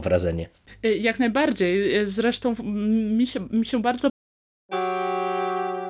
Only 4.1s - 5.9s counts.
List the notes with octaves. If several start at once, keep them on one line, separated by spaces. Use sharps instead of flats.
F#3 G4